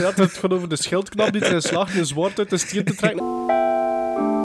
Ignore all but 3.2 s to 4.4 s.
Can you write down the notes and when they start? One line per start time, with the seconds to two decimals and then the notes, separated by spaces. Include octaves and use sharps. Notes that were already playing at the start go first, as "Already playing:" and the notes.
Already playing: B3 F4 A4
3.49 E5 G5
4.16 A3 D4 G4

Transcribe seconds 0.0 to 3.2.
Ja. Het gaat over de schildknap die erin slaagt een zwaard uit de stier te trekken.